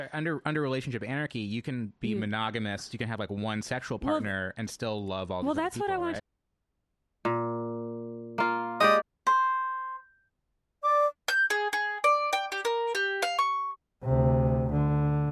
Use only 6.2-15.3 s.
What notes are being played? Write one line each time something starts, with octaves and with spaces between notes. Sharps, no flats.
A#2
A#3 F4
G#3 G4 D5 D#5
C5
D5 D6
G6
G#4
G#4
D5
G5
G4
A#4
G4
F5
C#6
D2 C3
D3